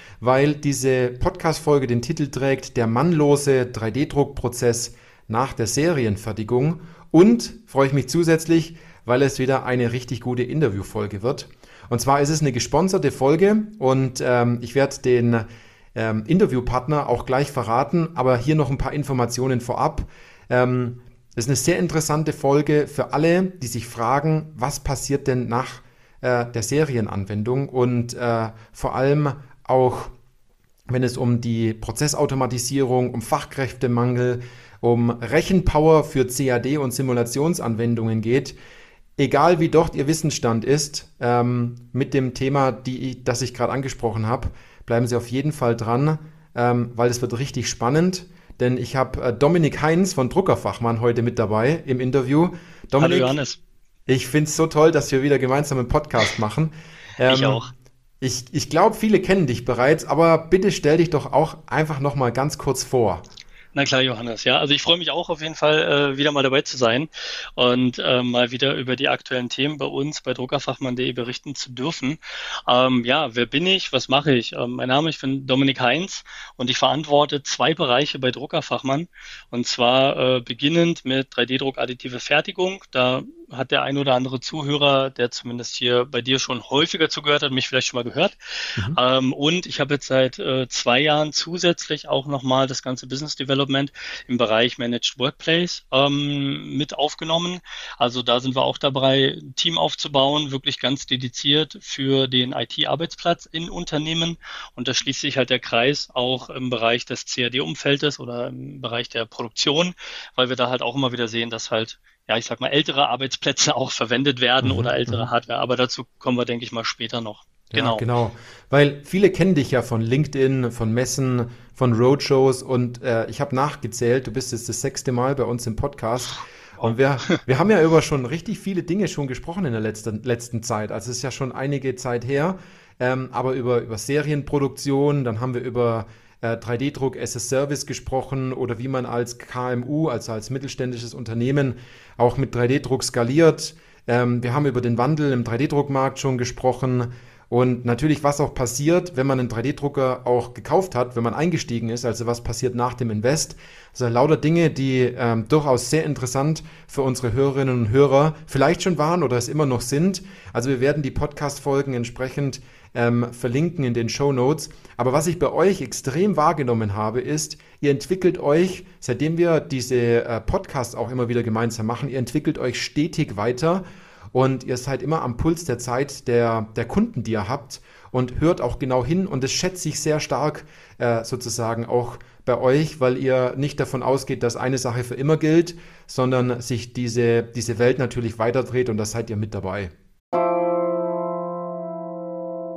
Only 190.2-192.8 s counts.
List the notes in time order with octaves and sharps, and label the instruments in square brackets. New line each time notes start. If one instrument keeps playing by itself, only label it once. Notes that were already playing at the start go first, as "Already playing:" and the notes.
[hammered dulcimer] F3 E4 C5 D6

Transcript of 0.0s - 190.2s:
weil diese Podcast-Folge den Titel trägt Der mannlose 3D-Druckprozess nach der Serienfertigung und freue ich mich zusätzlich, weil es wieder eine richtig gute Interviewfolge wird. Und zwar ist es eine gesponserte Folge und ähm, ich werde den ähm, Interviewpartner auch gleich verraten, aber hier noch ein paar Informationen vorab. Ähm, das ist eine sehr interessante Folge für alle, die sich fragen, was passiert denn nach äh, der Serienanwendung und äh, vor allem auch, wenn es um die Prozessautomatisierung, um Fachkräftemangel, um Rechenpower für CAD und Simulationsanwendungen geht. Egal wie dort Ihr Wissensstand ist, ähm, mit dem Thema, die, das ich gerade angesprochen habe, bleiben Sie auf jeden Fall dran, ähm, weil es wird richtig spannend denn ich habe äh, Dominik Heinz von Druckerfachmann heute mit dabei im Interview. Dominik, Hallo Johannes. Ich finde es so toll, dass wir wieder gemeinsam einen Podcast machen. Ähm, ich auch. Ich, ich glaube, viele kennen dich bereits, aber bitte stell dich doch auch einfach nochmal ganz kurz vor. Na klar, Johannes. Ja, also ich freue mich auch auf jeden Fall, äh, wieder mal dabei zu sein und äh, mal wieder über die aktuellen Themen bei uns bei druckerfachmann.de berichten zu dürfen. Ähm, ja, wer bin ich? Was mache ich? Ähm, mein Name, ich bin Dominik Heinz und ich verantworte zwei Bereiche bei Druckerfachmann und zwar äh, beginnend mit 3D-Druck additive Fertigung. Da hat der ein oder andere Zuhörer, der zumindest hier bei dir schon häufiger zugehört hat, mich vielleicht schon mal gehört. Mhm. Ähm, und ich habe jetzt seit äh, zwei Jahren zusätzlich auch nochmal das ganze Business Development im Bereich Managed Workplace ähm, mit aufgenommen. Also da sind wir auch dabei, ein Team aufzubauen, wirklich ganz dediziert für den IT-Arbeitsplatz in Unternehmen. Und da schließt sich halt der Kreis auch im Bereich des CAD-Umfeldes oder im Bereich der Produktion, weil wir da halt auch immer wieder sehen, dass halt ja, ich sag mal, ältere Arbeitsplätze auch verwendet werden mhm. oder ältere mhm. Hardware. Aber dazu kommen wir, denke ich mal, später noch. Genau. Ja, genau. Weil viele kennen dich ja von LinkedIn, von Messen, von Roadshows und äh, ich habe nachgezählt, du bist jetzt das sechste Mal bei uns im Podcast. Und wir, wir haben ja über schon richtig viele Dinge schon gesprochen in der letzten, letzten Zeit. Also es ist ja schon einige Zeit her. Ähm, aber über, über Serienproduktion, dann haben wir über äh, 3D-Druck as a Service gesprochen oder wie man als KMU, also als mittelständisches Unternehmen, auch mit 3D-Druck skaliert. Ähm, wir haben über den Wandel im 3D-Druckmarkt schon gesprochen. Und natürlich, was auch passiert, wenn man einen 3D-Drucker auch gekauft hat, wenn man eingestiegen ist, also was passiert nach dem Invest. Also lauter Dinge, die ähm, durchaus sehr interessant für unsere Hörerinnen und Hörer vielleicht schon waren oder es immer noch sind. Also wir werden die Podcast-Folgen entsprechend ähm, verlinken in den Show Notes. Aber was ich bei euch extrem wahrgenommen habe, ist, ihr entwickelt euch, seitdem wir diese äh, Podcasts auch immer wieder gemeinsam machen, ihr entwickelt euch stetig weiter und ihr seid immer am Puls der Zeit der, der Kunden, die ihr habt und hört auch genau hin und das schätze ich sehr stark äh, sozusagen auch bei euch, weil ihr nicht davon ausgeht, dass eine Sache für immer gilt, sondern sich diese, diese Welt natürlich weiterdreht und da seid ihr mit dabei.